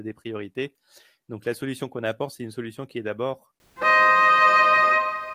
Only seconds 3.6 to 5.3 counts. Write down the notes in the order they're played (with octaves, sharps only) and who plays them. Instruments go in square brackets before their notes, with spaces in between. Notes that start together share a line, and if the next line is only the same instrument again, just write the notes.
[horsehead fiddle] C5 D#5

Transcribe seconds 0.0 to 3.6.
des priorités. Donc, la solution qu'on apporte, c'est une solution qui est d'abord